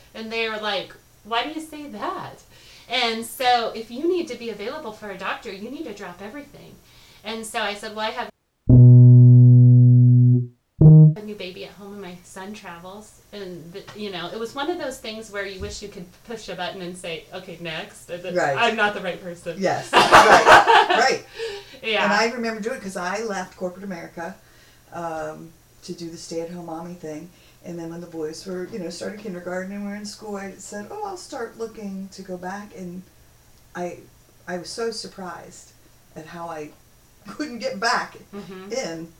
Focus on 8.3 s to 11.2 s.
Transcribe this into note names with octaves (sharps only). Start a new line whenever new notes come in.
B2
D#3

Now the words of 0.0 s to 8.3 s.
and they were like, why do you say that? And so if you need to be available for a doctor, you need to drop everything. And so I said, well, I have